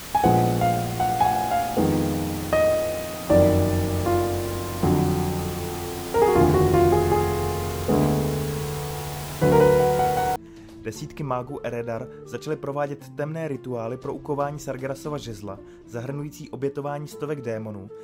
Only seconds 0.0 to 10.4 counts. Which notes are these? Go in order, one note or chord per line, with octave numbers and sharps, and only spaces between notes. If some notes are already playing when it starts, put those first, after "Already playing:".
G#5
A#1 A#2 F3 G#3 B3 F#5
F5
F#5
G#5
F#5
F5
F2 D#3 G#3 B3
D#5
F#1 F2 D#3 F#3 D5
F4
F2 D3 F#3
A#4
G#4
F#4
F1 D#2 D3 F4
F#4
F4
G#4
G#4
D2 D3 G#3 B3
D2 D3 F#3 B4
A#4
B4
F#5
F#5
F#5